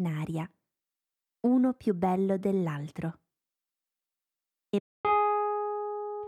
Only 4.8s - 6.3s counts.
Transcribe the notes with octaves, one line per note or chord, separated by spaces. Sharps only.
G#4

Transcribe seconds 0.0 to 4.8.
in aria, uno più bello dell'altro. E